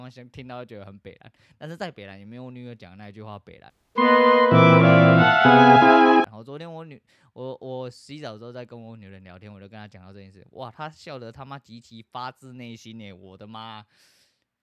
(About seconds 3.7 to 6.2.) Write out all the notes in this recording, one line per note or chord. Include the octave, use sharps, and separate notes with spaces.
A#3 B3 B4 D#5 C6
A#2 E3 C4 E5 D6
C#5 D5 E5 F5
F#5 A5
C3 B3 G#4 G#5
C4 E4 G#4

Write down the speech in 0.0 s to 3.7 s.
我想听到觉得很北烂，但是在北烂也没有我女儿讲的那一句话北烂。